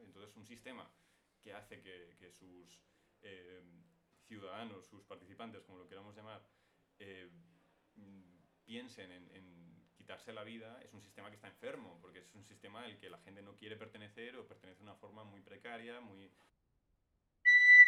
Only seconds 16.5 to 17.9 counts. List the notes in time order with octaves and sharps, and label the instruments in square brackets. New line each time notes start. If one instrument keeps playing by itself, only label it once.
[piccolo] B6